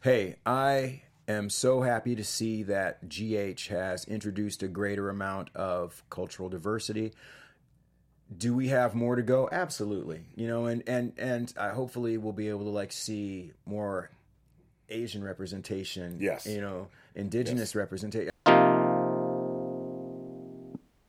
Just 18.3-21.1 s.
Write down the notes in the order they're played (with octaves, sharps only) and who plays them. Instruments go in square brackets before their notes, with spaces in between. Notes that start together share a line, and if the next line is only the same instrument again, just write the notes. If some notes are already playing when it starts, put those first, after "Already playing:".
[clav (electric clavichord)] C3 F3 A#3 D#4 F4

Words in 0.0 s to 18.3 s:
Hey, I am so happy to see that GH has introduced a greater amount of cultural diversity. Do we have more to go? Absolutely. You know, and and and I hopefully we'll be able to like see more Asian representation. Yes. You know, indigenous representation.